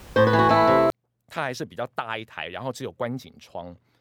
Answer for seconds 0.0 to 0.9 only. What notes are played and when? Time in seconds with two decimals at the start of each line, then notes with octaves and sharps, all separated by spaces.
0.16 A2 C5
0.27 B4
0.33 E3
0.39 F#4
0.49 A3 E4
0.67 C3